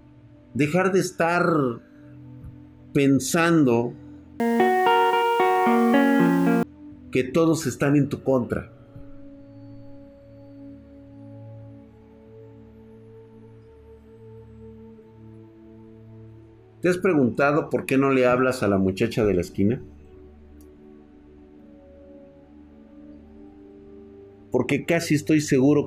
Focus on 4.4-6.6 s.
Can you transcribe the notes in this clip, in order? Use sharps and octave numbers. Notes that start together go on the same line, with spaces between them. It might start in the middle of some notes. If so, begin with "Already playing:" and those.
Already playing: A#3
F#4
A#4
A#4
F#4
A#3
C#4
F3
A#3